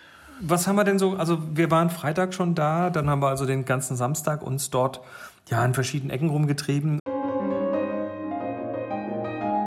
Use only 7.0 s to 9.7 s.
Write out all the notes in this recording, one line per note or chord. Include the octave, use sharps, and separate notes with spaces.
C#4 C5
C#4
C5
G3
C#5
G#2
G#2 C5 D#5
G#2
G#2
C#4
F5
A#2 C5 D#5
A#2 C#5
D#4 C5 D#5
G#3 D#5 G5
A#2
D#4 D#5 G5
G#3 F5 G#5